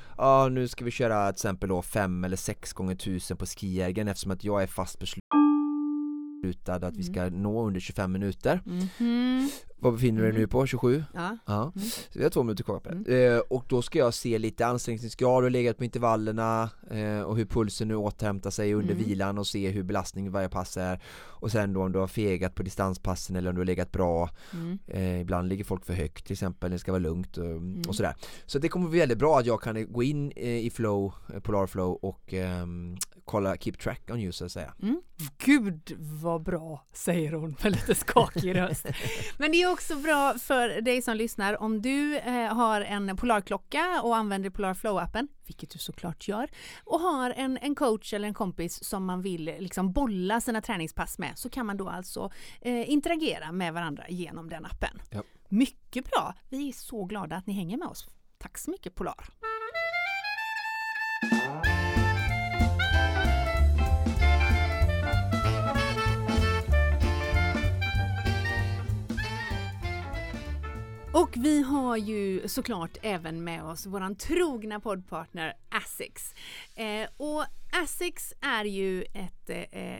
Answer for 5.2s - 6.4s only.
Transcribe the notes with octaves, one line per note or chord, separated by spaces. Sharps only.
D4 A5 D6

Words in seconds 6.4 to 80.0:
beslutad att vi ska nå under 25 minuter Mhm. Vad befinner du dig nu på? 27? Ja. Ja, Mm. så vi har två minuter kvar på det. Eh, och då ska jag se lite ansträngningsgrad och legat på intervallerna eh, och hur pulsen nu återhämtar sig under Mm. vilan och se hur belastningen varje pass är och sen då om du har fegat på distanspassen eller om du har legat bra Mm. eh, ibland ligger folk för högt till exempel, det ska vara lugnt och, Mm. och sådär så det kommer bli väldigt bra att jag kan gå in eh, i flow, eh, polar flow och ehm, kolla, keep track on you så att säga Mm. Gud vad bra, säger hon med lite skakig röst. Men det är också bra för dig som lyssnar om du eh, har en Polarklocka och använder Polar Flow-appen, vilket du såklart gör, och har en, en coach eller en kompis som man vill liksom bolla sina träningspass med så kan man då alltså eh, interagera med varandra genom den appen. Ja. Mycket bra! Vi är så glada att ni hänger med oss. Tack så mycket Polar! Och vi har ju såklart även med oss våran trogna poddpartner Asics. Eh, och Asics är ju ett eh,